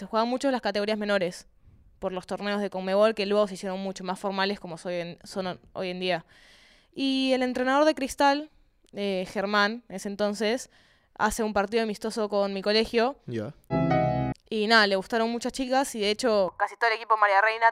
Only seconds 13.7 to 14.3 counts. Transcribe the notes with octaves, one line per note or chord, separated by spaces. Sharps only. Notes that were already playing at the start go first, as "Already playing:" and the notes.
Already playing: C#2 C3 E3 E5 G#5
D#5 F#5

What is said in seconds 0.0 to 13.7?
Se jugaban mucho las categorías menores por los torneos de Conmebol que luego se hicieron mucho más formales como en- son hoy en día. Y el entrenador de Cristal, eh, Germán, en ese entonces, hace un partido amistoso con mi colegio Ya.